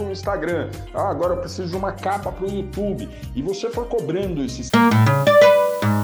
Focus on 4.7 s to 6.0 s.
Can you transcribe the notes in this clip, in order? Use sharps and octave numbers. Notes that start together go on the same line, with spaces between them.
A#3
A2
C#3
D5
B4
G#2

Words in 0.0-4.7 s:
o Instagram. Ah, agora eu preciso de uma capa para o YouTube. E você for cobrando esses